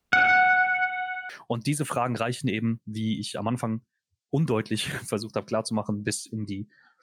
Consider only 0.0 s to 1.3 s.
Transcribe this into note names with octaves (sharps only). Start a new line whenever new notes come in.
F#5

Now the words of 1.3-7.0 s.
Und diese Fragen reichen eben, wie ich am Anfang undeutlich versucht habe klarzumachen, bis in die